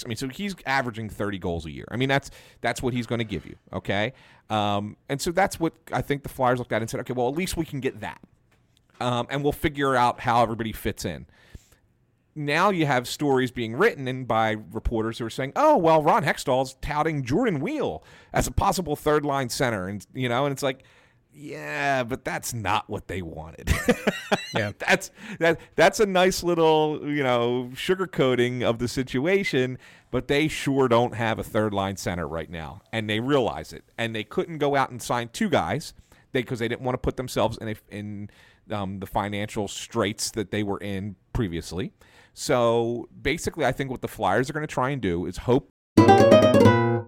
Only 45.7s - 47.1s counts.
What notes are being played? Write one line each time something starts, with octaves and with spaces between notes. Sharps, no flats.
A#2 E4
G4
C#5
B2 D#5
D#5
C#5
A#4
A#2 B4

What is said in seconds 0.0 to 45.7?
I mean, so he's averaging 30 goals a year. I mean, that's that's what he's going to give you, okay? Um, and so that's what I think the Flyers looked at and said, okay, well, at least we can get that. Um, and we'll figure out how everybody fits in. Now you have stories being written and by reporters who are saying, "Oh, well, Ron Hextall's touting Jordan Weal as a possible third line center," and you know, and it's like, yeah, but that's not what they wanted. yeah, that's that that's a nice little you know sugarcoating of the situation, but they sure don't have a third line center right now, and they realize it, and they couldn't go out and sign two guys. Because they, they, didn't want to put themselves in a, in um, the financial straits that they were in previously. So basically, I think what the Flyers are going to try and do is hope